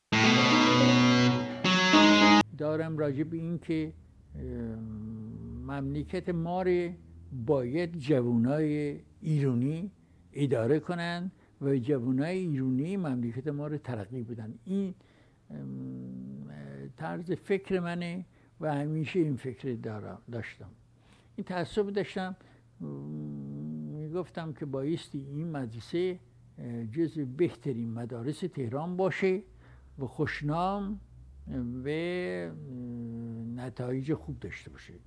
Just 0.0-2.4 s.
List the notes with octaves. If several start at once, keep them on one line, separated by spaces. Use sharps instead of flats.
A2
B2 A3
C#4
D#4
B3
C#4
F#3
G#3 D#4
D#4